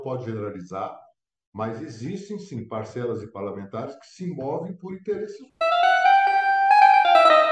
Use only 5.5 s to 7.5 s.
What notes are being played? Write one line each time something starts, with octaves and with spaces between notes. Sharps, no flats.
E5
F5
F#5
G5
G5
G#5
G5
G5
F5
E5
E5
D#5